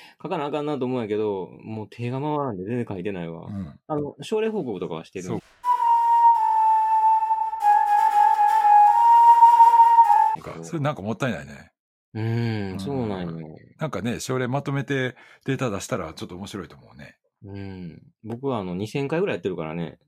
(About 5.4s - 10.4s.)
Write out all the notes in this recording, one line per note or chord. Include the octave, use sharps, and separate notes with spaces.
B5
A#5
A5
G#5
A5
G#5
A5
G#5
A5
G#5
A5
G#5
A#5
G#5
A5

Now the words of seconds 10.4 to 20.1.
か。それなんかもったいないね。うーん、そうなんよ。なんかね、症例まとめてデータ出したらちょっと面白いと思うね。うん。僕はあの、2000回ぐらいやってるからね。